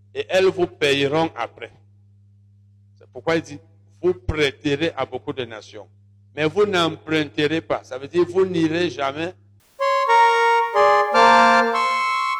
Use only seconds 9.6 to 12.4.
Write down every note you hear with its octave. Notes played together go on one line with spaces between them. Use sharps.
C#5 C6
A#4 A#5 C#6
G#4 D5 C6
A#3 C5 A5 D6 F6
C6 C#6 E6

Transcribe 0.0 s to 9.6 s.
et elles vous payeront après. C'est pourquoi il dit, vous prêterez à beaucoup de nations. Mais vous n'emprunterez pas. Ça veut dire vous n'irez jamais